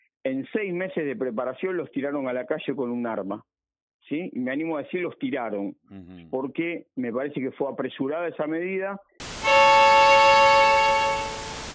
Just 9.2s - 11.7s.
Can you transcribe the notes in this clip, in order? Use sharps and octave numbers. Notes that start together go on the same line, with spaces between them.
A4 C#5